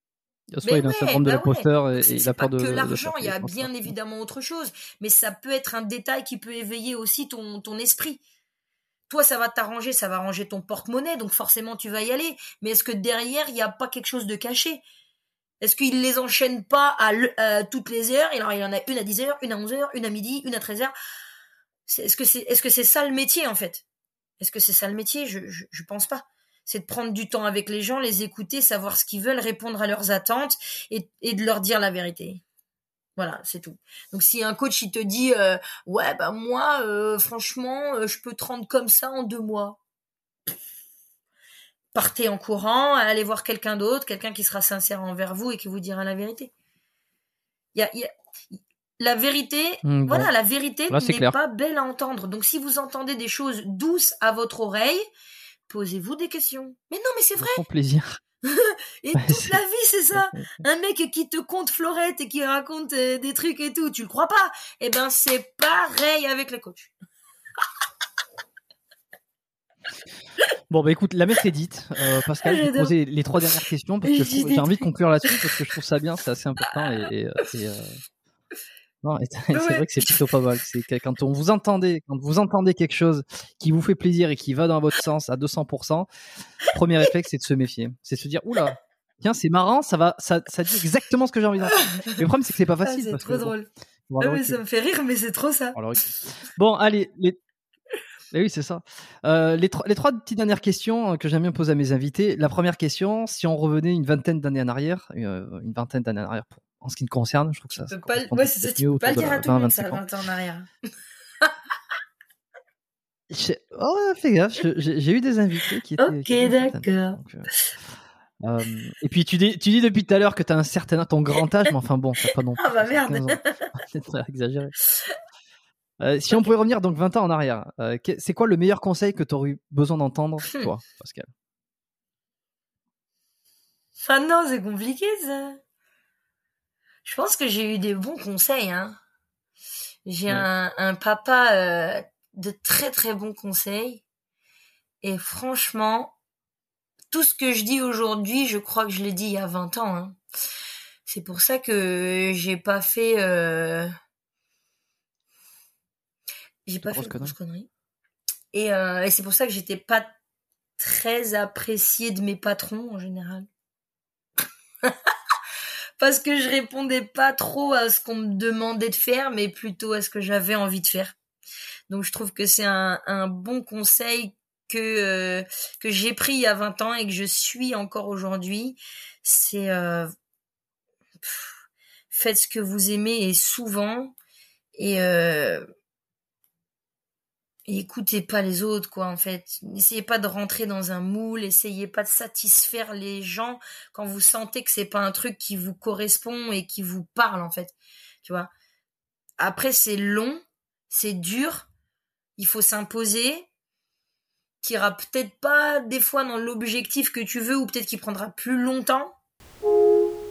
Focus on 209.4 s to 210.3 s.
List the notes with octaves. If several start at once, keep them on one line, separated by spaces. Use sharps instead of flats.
F4 G#4